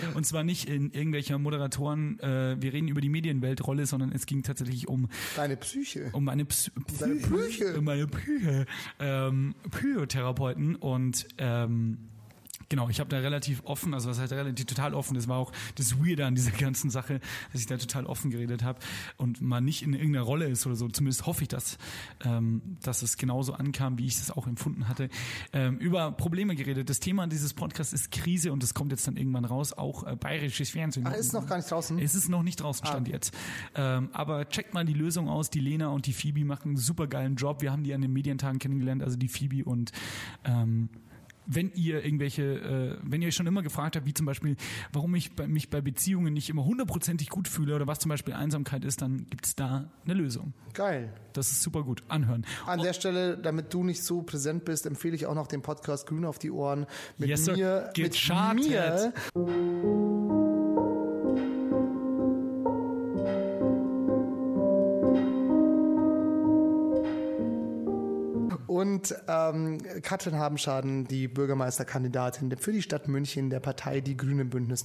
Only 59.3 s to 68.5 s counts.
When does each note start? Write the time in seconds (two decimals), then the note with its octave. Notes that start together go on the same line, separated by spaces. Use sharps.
59.35 F3
59.83 G#3
60.29 D#4
60.77 A#4
61.24 C4
61.71 C4
62.19 C4
62.66 A#4
63.14 G3
63.61 C4
64.08 C4
64.56 G3
65.03 C4
65.49 D#4
65.97 D#4
66.44 D#4
66.91 C5
67.39 A#3
67.87 G4
68.34 A#3